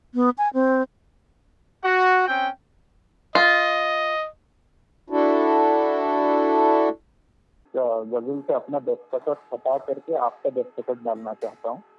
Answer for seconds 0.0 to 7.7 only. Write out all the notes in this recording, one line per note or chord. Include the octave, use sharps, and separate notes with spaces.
B3
G#5
C4
F#4 F#5
C4 C#4 G5
F4 D#5
D4 E4 F#4 A4